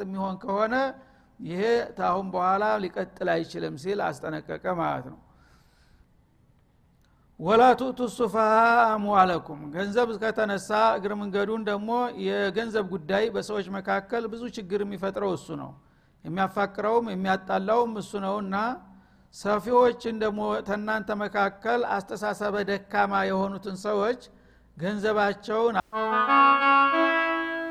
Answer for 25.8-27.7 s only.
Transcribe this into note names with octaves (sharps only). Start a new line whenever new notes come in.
A3
B3
C#4
C#4
E4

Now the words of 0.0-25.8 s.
የሚሆን ከሆነ ይሄ ታሁን በኋላ ሊቀጥል አይችልም ሲል አስጠነቀቀ ማለት ነው። ወላ ቱቱ ሱፋሃ አምዋለኩም። ገንዘብ ከተነሳ እግር መንገዱን ደግሞ የገንዘብ ጉዳይ በሰዎች መካከል ብዙ ችግር የሚፈጥረው እሱ ነው። የሚያፋቅረውም የሚያጣላውም እሱ ነውና ሰፊዎችን ደግሞ ተናንተ መካከል አስተሳሰበ ደካማ የሆኑትን ሰዎች ገንዘባቸውን